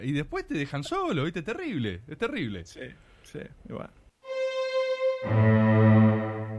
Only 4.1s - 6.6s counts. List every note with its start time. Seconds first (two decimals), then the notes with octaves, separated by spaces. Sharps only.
4.27 C5
5.24 A2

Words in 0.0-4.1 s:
Y después te dejan solo, ¿viste? Terrible, es terrible. Sí, sí, igual.